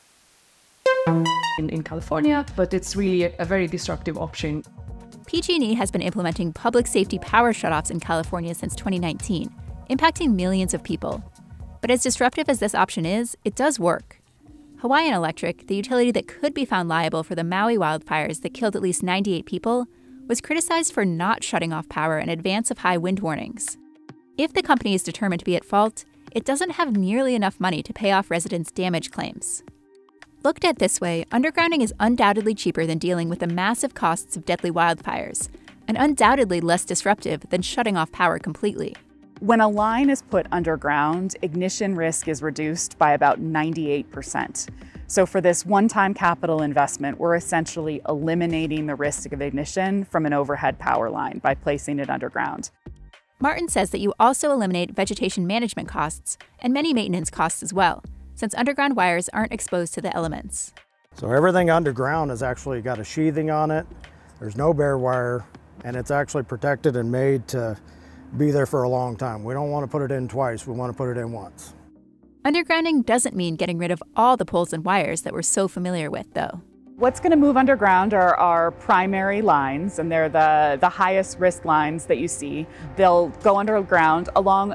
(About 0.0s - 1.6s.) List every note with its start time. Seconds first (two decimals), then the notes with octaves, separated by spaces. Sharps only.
0.86 C5
1.07 E3
1.25 B5
1.43 A#5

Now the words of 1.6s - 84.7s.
in, in California, but it's really a, a very disruptive option. PG&E has been implementing public safety power shutoffs in California since 2019, impacting millions of people. But as disruptive as this option is, it does work. Hawaiian Electric, the utility that could be found liable for the Maui wildfires that killed at least 98 people, was criticized for not shutting off power in advance of high wind warnings. If the company is determined to be at fault, it doesn't have nearly enough money to pay off residents' damage claims. Looked at this way, undergrounding is undoubtedly cheaper than dealing with the massive costs of deadly wildfires, and undoubtedly less disruptive than shutting off power completely. When a line is put underground, ignition risk is reduced by about 98%. So for this one-time capital investment, we're essentially eliminating the risk of ignition from an overhead power line by placing it underground. Martin says that you also eliminate vegetation management costs and many maintenance costs as well, since underground wires aren't exposed to the elements. So everything underground has actually got a sheathing on it. There's no bare wire, and it's actually protected and made to be there for a long time. We don't want to put it in twice, we want to put it in once. Undergrounding doesn't mean getting rid of all the poles and wires that we're so familiar with, though. What's going to move underground are our primary lines, and they're the, the highest risk lines that you see. They'll go underground along